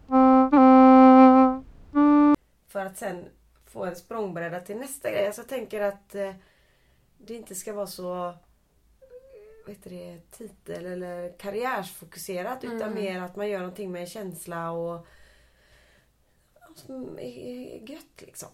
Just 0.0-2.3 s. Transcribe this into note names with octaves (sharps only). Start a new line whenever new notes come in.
C4
D4
C4
D4